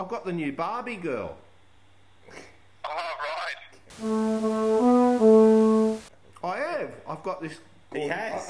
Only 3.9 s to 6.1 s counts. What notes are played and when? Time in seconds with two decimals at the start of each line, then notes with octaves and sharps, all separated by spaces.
4.00 A3
4.40 A3
4.79 B3
5.20 A3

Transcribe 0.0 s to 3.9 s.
I've got the new Barbie girl. Oh, right.